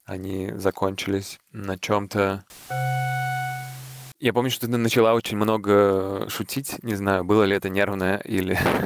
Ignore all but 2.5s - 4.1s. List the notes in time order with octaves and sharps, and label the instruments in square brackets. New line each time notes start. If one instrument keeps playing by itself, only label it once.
[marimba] C3 [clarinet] F#5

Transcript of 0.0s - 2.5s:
Они закончились на чем-то...